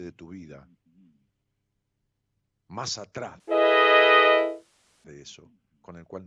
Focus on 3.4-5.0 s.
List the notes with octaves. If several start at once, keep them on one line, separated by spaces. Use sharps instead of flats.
E4 G#4 A4 B4 D#5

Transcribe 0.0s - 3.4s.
de tu vida, más atrás